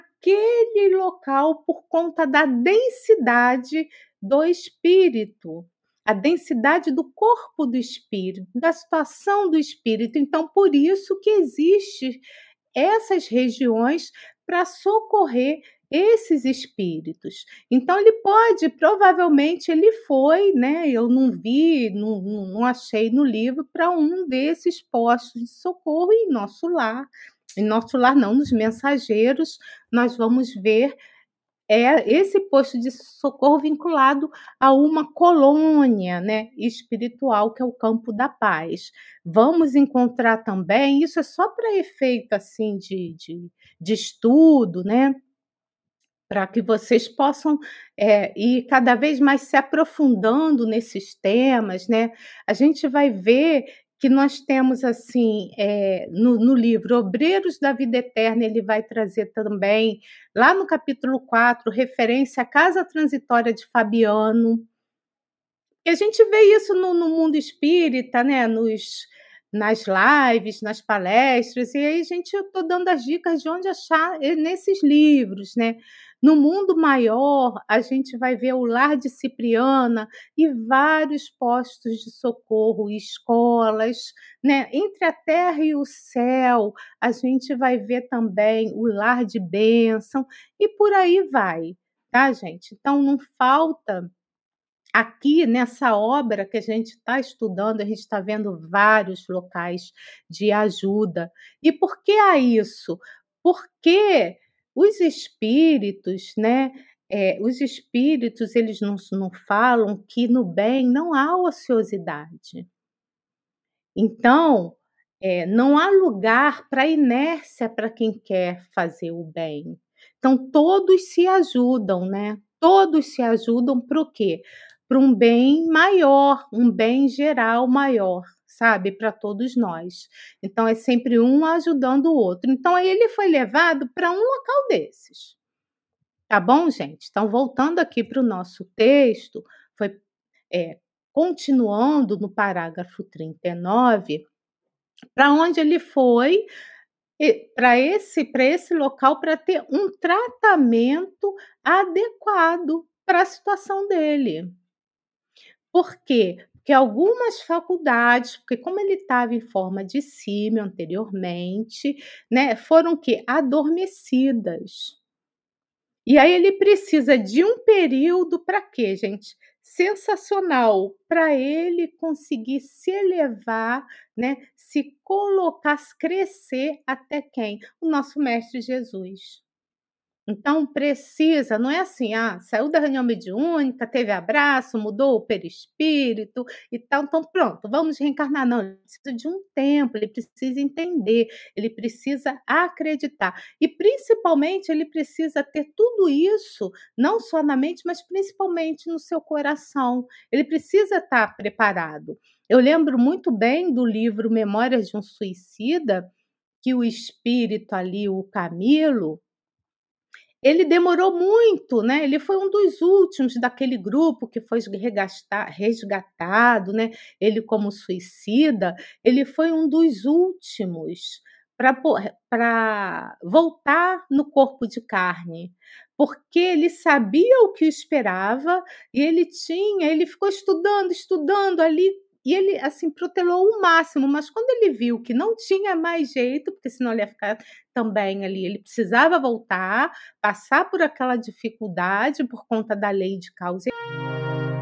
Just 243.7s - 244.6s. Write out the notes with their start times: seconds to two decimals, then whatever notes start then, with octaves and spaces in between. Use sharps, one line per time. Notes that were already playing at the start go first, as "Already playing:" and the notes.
Already playing: A#4
243.81 C3 D#3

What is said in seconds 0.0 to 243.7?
naquele local por conta da densidade do espírito a densidade do corpo do espírito, da situação do espírito. Então, por isso que existe essas regiões para socorrer esses espíritos. Então ele pode, provavelmente ele foi, né? Eu não vi, não, não achei no livro para um desses postos de socorro em nosso lar. Em nosso lar, não, nos mensageiros, nós vamos ver é esse posto de socorro vinculado a uma colônia né, espiritual, que é o campo da paz. Vamos encontrar também, isso é só para efeito assim de, de, de estudo, né? Para que vocês possam é, ir cada vez mais se aprofundando nesses temas, né? A gente vai ver que nós temos assim é, no, no, livro Obreiros da Vida Eterna, ele vai trazer também, lá no capítulo 4, referência à casa transitória de Fabiano. E a gente vê isso no, no mundo espírita, né? Nos, nas lives, nas palestras, e aí, gente, eu estou dando as dicas de onde achar nesses livros, né? No mundo maior, a gente vai ver o lar de Cipriana e vários postos de socorro, escolas, né? Entre a terra e o céu, a gente vai ver também o lar de bênção e por aí vai, tá, gente? Então não falta aqui nessa obra que a gente está estudando, a gente está vendo vários locais de ajuda. E por que há isso? Porque os espíritos, né? É, os espíritos, eles não, não falam que no bem não há ociosidade. Então, é, não há lugar para inércia para quem quer fazer o bem. Então, todos se ajudam, né? Todos se ajudam para o quê? Para um bem maior, um bem geral maior sabe, para todos nós. Então é sempre um ajudando o outro. Então aí ele foi levado para um local desses. Tá bom, gente? Então voltando aqui para o nosso texto, foi é, continuando no parágrafo 39, para onde ele foi para esse para esse local para ter um tratamento adequado para a situação dele. Por quê? que algumas faculdades, porque como ele estava em forma de símio anteriormente, né, foram que adormecidas. E aí ele precisa de um período para quê, gente? Sensacional para ele conseguir se elevar, né? Se colocar, crescer até quem? O nosso mestre Jesus. Então precisa, não é assim, ah, saiu da reunião mediúnica, teve abraço, mudou o perispírito e tal, então pronto, vamos reencarnar. Não, ele precisa de um tempo, ele precisa entender, ele precisa acreditar. E principalmente ele precisa ter tudo isso, não só na mente, mas principalmente no seu coração. Ele precisa estar preparado. Eu lembro muito bem do livro Memórias de um Suicida, que o espírito ali, o Camilo, ele demorou muito, né? Ele foi um dos últimos daquele grupo que foi resgatado, né? Ele como suicida, ele foi um dos últimos para voltar no corpo de carne, porque ele sabia o que esperava e ele tinha, ele ficou estudando, estudando ali e ele, assim, protelou o máximo, mas quando ele viu que não tinha mais jeito, porque senão ele ia ficar também ali, ele precisava voltar, passar por aquela dificuldade por conta da lei de causa